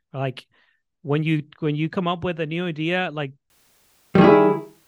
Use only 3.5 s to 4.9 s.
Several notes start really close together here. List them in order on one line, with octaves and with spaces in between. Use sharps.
G3 D#3 G#4 E4